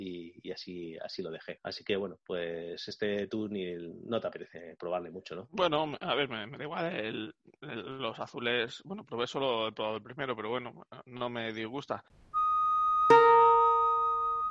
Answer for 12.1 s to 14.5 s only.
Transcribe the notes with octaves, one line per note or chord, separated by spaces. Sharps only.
D#6
A#4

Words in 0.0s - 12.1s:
y, así, así lo dejé. Así que bueno, pues este tú ni no te apetece probarle mucho, ¿no? Bueno, a ver, me, da igual. los azules, bueno, probé solo he probado el primero, pero bueno, no me disgusta.